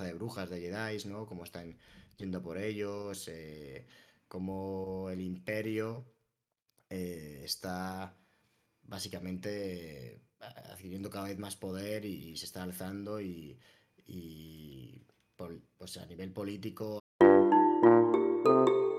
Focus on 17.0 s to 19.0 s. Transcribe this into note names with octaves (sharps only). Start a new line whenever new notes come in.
G2 F4
D#4
A#2 F4
G4
C3 A4
G4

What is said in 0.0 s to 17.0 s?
de brujas de Jedi, ¿no? Cómo están yendo por ellos, eh, cómo el imperio está básicamente adquiriendo cada vez más poder y, se está alzando y pues a nivel político